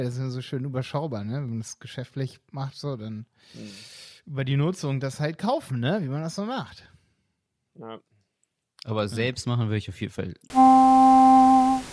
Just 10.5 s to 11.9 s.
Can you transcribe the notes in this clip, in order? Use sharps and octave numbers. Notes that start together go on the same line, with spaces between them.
C4